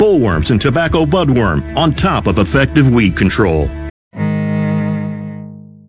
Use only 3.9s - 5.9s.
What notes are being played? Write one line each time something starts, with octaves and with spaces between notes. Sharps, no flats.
G#2 D#3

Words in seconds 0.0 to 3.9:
bollworms and tobacco budworm on top of effective weed control.